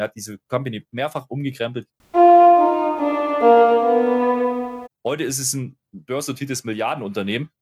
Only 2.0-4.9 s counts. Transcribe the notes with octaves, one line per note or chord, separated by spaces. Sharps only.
F4
D#4
D4
A#3
B3